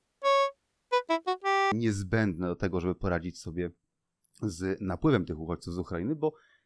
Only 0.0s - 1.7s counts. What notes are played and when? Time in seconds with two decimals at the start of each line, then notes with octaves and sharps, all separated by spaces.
0.24 C#5
0.92 B4
1.10 E4
1.27 F#4
1.44 G4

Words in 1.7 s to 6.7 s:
niezbędne do tego, żeby poradzić sobie z napływem tych uchodźców z Ukrainy, bo